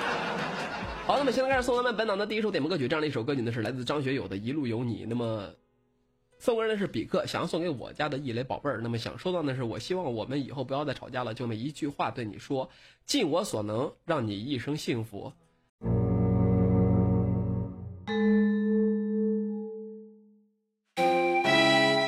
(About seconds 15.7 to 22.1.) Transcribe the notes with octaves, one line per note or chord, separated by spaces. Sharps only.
A#1 F#2
G#3 A4
F3 C4 G5
C#3 G#3 E4 E5 B5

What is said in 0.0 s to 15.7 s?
好，那么现在开始送咱们本档的第一首点播歌曲，这样的一首歌曲呢是来自张学友的《一路有你》。那么送歌人呢是比克，想要送给我家的易磊宝贝儿。那么想说到的是，我希望我们以后不要再吵架了，就那么一句话对你说，尽我所能让你一生幸福。